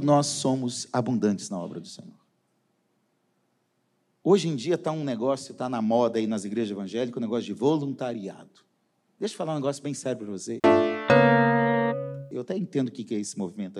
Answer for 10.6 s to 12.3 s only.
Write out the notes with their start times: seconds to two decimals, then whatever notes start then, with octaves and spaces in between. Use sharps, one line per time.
10.64 A3 D4 F4
11.10 C#3 A#3 B3 C#5